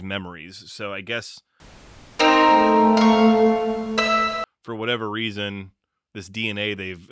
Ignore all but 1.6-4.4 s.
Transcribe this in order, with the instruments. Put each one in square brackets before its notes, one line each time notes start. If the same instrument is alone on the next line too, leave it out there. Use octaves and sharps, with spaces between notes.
[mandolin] C4 D#4 A#4
[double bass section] A3
[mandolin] F5 C#6
E5 E6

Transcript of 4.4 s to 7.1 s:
for whatever reason, this DNA they've